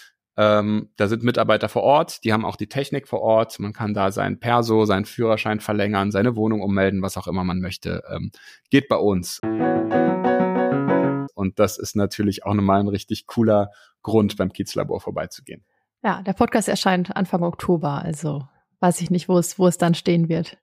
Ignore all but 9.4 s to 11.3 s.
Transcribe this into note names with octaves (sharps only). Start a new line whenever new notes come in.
A2
E3 B3 F#4 C#5
A2
E3 B3 F#4 C#5
F#3
B3 F#4 C#5
F#3
B3 F#4 C#5
C#3
F#3 C#4 E4 B4
C#3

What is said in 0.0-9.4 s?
Ähm, da sind Mitarbeiter vor Ort, die haben auch die Technik vor Ort. Man kann da sein Perso, seinen Führerschein verlängern, seine Wohnung ummelden, was auch immer man möchte. Ähm, geht bei uns.